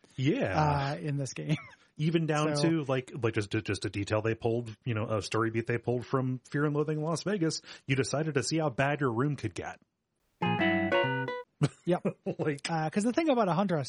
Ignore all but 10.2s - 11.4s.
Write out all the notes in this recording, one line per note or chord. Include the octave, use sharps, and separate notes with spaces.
A#2 F3 G#4
G2 F#3 E4 E5 F#5
F4 B4 C#5 A#5
C3
B4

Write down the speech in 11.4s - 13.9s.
yep. like, Uh, cause the thing about a Hunter S.